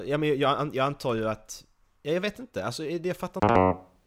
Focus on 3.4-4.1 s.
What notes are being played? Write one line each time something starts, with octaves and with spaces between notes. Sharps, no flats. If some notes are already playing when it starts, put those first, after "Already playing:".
G#2
A#2
F#2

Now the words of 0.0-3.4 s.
ja, men jag, jag antar ju att... Ja, jag vet inte, alltså det- jag fattar